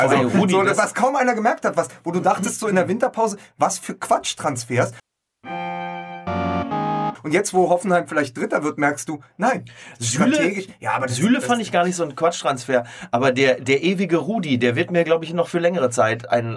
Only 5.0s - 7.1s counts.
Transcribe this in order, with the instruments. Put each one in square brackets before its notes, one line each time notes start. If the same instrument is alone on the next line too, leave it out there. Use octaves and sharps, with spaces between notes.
[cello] F3 G5
[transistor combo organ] F#2 F3 D5 [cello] A#3 C#4
[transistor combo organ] D#3 G#3